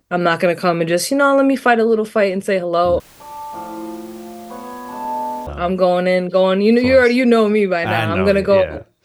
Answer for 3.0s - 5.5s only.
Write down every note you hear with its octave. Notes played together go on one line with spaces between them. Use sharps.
D5 A5
A2 F3 F4 F5
B3 C#5 C#6
G#3 D4 A5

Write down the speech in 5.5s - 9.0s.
No. I'm going in, going, you know, you already you know me by now. I'm gonna go yeah.